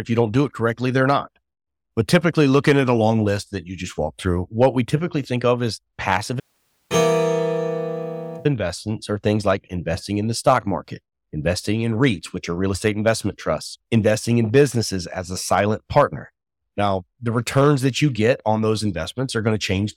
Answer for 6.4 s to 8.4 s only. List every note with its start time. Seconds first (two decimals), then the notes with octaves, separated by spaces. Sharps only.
6.91 E3 G3 A#3 B3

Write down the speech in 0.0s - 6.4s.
if you don't do it correctly, they're not. But typically looking at a long list that you just walked through, what we typically think of as passive